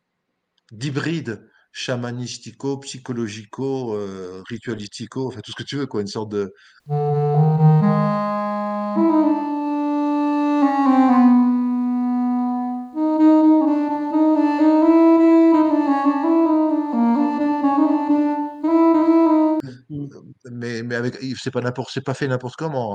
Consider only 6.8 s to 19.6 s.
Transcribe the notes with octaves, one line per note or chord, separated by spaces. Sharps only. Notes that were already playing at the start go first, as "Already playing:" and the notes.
D3
D3
D#3
D#3
G#3
E4
D#4
D4
C#4
C4
B3
D#4
D#4
D#4
C#4
D4
D4
D#4
D4
D#4
E4
E4
D#4
D#4
D4
C#4
D4
E4
D#4
D4
A#3
D4
D4
C#4
D#4
D4
D4
D#4
E4
D#4
E4
D#4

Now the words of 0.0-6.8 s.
d'hybride chamanistico, psychologico, euh, ritualistico, enfin tout ce que tu veux, quoi, une sorte de.